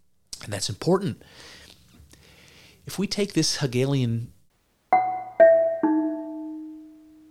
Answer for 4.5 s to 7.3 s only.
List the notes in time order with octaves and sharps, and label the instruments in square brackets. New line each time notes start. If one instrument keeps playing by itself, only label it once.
[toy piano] F#5
E5
D#4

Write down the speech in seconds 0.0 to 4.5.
And that's important. If we take this Hegelian